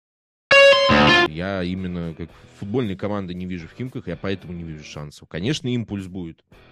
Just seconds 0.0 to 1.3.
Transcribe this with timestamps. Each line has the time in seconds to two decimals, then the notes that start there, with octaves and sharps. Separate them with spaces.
0.52 C#5
0.73 C6
0.90 D2
1.08 F4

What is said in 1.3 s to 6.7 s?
Я именно как футбольной команды не вижу в Химках, я поэтому не вижу шансов. Конечно, импульс будет.